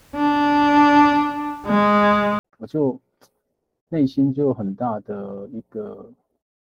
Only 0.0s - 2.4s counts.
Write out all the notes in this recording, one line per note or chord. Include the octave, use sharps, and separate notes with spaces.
D4
G#3